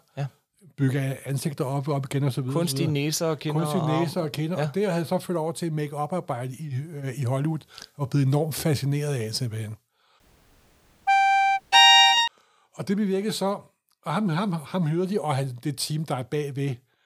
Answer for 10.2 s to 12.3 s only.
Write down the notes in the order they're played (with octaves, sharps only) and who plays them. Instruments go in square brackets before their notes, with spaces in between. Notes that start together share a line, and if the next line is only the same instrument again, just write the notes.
[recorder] G5
[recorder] G5 [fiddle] A#5